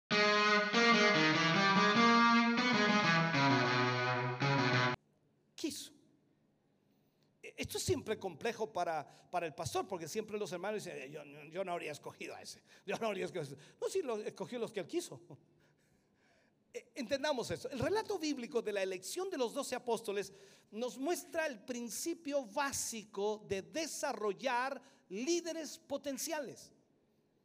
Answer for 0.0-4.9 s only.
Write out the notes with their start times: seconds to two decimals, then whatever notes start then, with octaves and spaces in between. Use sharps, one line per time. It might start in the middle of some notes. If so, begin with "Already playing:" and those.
0.12 G#3
0.74 A#3
0.94 G#3
1.15 D#3
1.35 E3
1.56 G3
1.76 G#3
1.96 A#3
2.58 B3
2.74 G#3
2.89 G#3
3.04 E3
3.34 C#3
3.50 B2
3.65 B2
4.42 C#3
4.58 B2
4.73 B2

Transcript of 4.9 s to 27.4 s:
quiso. E, esto es siempre complejo para, para el pastor, porque siempre los hermanos dicen, yo, no habría escogido a ese. Yo no habría escogido. No, sí, lo, escogió los que Él quiso. E, entendamos eso. El relato bíblico de la elección de los doce apóstoles nos muestra el principio básico de desarrollar líderes potenciales.